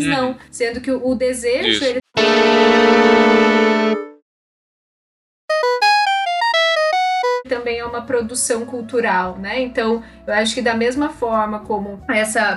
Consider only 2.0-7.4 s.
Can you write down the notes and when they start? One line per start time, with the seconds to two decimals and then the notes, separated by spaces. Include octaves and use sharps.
2.17 A3 A#3 D4 G#4 A4 B4
5.49 D#5
5.63 B4
5.82 G#5
6.06 G5
6.26 F5
6.41 A#5
6.53 E5
6.76 D#5
6.92 F#5
7.23 B4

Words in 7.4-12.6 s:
também é uma produção cultural, né? Então, eu acho que da mesma forma como essa